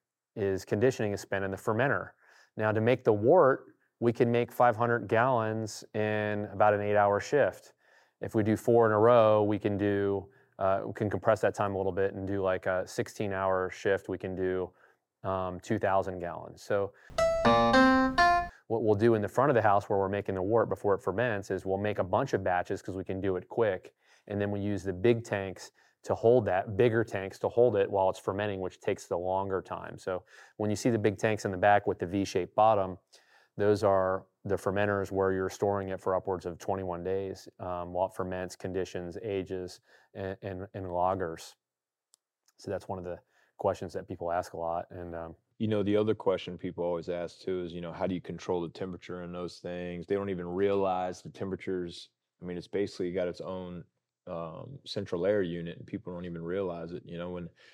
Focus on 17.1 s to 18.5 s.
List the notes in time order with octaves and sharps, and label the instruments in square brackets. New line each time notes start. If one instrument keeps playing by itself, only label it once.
[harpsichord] E5
A#2
C4
F4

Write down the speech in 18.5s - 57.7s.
what we'll do in the front of the house where we're making the wort before it ferments is we'll make a bunch of batches because we can do it quick, and then we use the big tanks to hold that, bigger tanks to hold it while it's fermenting, which takes the longer time. So when you see the big tanks in the back with the V-shaped bottom, those are the fermenters where you're storing it for upwards of 21 days um, while it ferments, conditions, ages, and, and, and lagers. So that's one of the questions that people ask a lot. And um, You know, the other question people always ask too is, you know, how do you control the temperature in those things? They don't even realize the temperatures. I mean, it's basically got its own um, central air unit, and people don't even realize it. You know, when